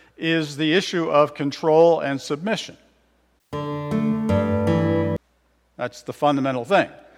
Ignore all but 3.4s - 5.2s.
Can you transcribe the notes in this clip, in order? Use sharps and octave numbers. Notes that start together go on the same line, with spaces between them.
D3
A3
G2
E3